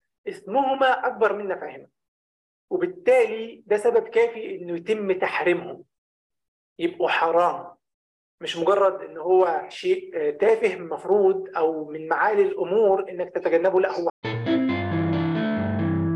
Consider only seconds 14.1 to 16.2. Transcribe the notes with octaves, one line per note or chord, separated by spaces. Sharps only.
A#2 A4
C4 E4
G2 F4
E3
D4
A3
G2
E3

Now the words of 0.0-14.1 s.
اسمهما أكبر من نفعهما. وبالتالي ده سبب كافي إنه يتم تحريمهم. يبقوا حرام. مش مجرد إن هو شيء تافه مفروض أو من معالي الأمور إنك تتجنبه لا هو